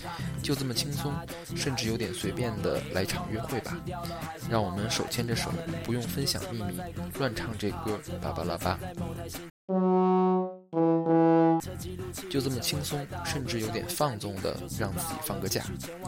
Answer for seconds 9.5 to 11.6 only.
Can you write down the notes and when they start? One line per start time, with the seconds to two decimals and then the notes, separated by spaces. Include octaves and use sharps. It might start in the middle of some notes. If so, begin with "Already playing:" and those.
9.70 F#3
10.73 E3
11.07 E3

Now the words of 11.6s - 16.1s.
就这么轻松，甚至有点放纵的让自己放个假，